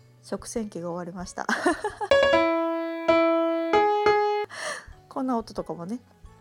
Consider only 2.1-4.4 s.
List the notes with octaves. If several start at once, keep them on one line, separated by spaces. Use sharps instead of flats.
C#5
C#5
E4
E4
G#4
G#4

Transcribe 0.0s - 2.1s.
食洗機が終わりました。